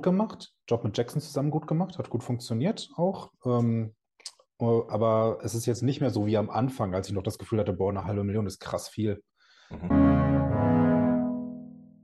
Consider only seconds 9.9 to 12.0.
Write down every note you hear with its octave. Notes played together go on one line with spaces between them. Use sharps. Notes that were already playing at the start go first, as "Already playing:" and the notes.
Already playing: E2 C#3 G#3 C#4
G#2 E3 G#3 B3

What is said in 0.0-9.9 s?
gemacht, Job mit Jackson zusammen gut gemacht, hat gut funktioniert auch. Ähm, oh, aber es ist jetzt nicht mehr so wie am Anfang, als ich noch das Gefühl hatte, boah, eine halbe Million ist krass viel. Mhm.